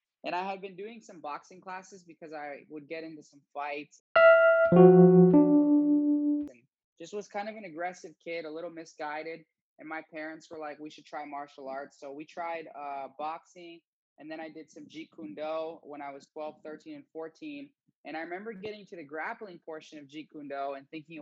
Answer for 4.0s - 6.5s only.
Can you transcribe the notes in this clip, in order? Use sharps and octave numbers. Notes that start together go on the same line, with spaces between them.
E5 F6
F3 F#4
D4